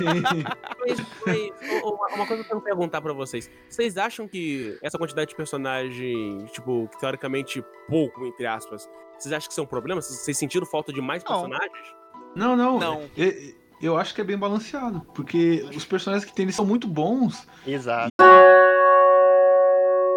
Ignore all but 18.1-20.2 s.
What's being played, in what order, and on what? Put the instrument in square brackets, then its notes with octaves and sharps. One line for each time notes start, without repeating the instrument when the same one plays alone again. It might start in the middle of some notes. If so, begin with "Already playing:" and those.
[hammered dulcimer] F#4 C#5 F#5 G#5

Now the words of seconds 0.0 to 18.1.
Mas, mas, uma, coisa que eu quero perguntar pra vocês. Vocês acham que essa quantidade de personagens, tipo, teoricamente pouco, entre aspas, vocês acham que isso é um problema? Vocês sentiram falta de mais Não. personagens? Não, não. Não. é- eu acho que é bem balanceado. Porque os personagens que tem eles são muito bons Exato.